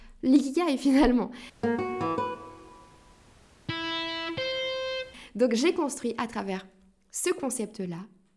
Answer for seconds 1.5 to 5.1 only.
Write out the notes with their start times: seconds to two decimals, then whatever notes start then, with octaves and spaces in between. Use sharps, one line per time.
1.63 A#3
1.78 F#4
2.01 E3
2.18 B4
3.69 E4
4.38 C5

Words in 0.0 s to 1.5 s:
l'ikigai finalement.